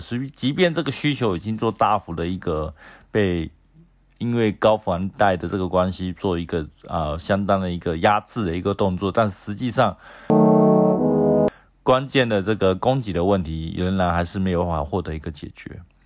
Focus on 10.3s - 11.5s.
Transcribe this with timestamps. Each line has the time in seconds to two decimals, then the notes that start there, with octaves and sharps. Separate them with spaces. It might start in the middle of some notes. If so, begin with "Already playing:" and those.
Already playing: D#3 F#3 A3
10.94 E2 D#3 G#3 B3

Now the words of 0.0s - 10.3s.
所以，即便这个需求已经做大幅的一个被因为高房贷的这个关系做一个啊相当的一个压制的一个动作，但实际上。